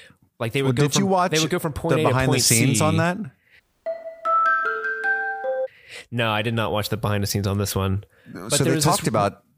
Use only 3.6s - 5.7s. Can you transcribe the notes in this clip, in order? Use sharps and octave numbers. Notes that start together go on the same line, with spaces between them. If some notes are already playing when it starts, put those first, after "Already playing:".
E5
E5 E6
G6
A4 F6
G6
G5 G6
C5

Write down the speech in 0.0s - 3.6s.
Like they would go did from, you watch They would go from point the A to behind the scenes C. on that